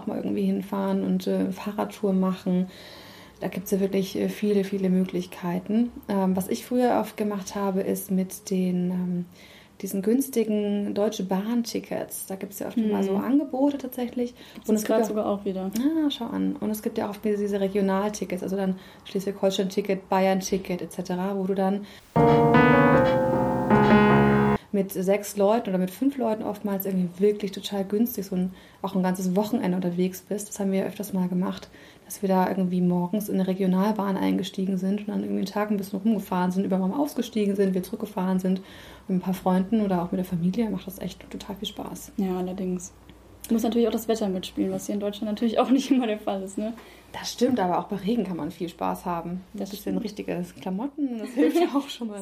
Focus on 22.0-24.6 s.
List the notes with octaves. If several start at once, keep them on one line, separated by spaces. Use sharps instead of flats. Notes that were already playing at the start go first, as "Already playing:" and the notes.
F1 D#2 D3 A#3
F1 D#2 D3 B3
C#4
C2 B2 C4
C2 B2
C#2 B2 G#3
G#3
C#2 B2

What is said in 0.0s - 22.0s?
auch mal irgendwie hinfahren und äh, Fahrradtour machen. Da gibt es ja wirklich äh, viele, viele Möglichkeiten. Ähm, was ich früher oft gemacht habe, ist mit den ähm, diesen günstigen Deutsche Bahn-Tickets. Da gibt es ja oft mal so Angebote tatsächlich. Und es gerade ja- sogar auch wieder. Ah, schau an. Und es gibt ja auch diese Regionaltickets, also dann Schleswig-Holstein-Ticket, Bayern-Ticket etc., wo du dann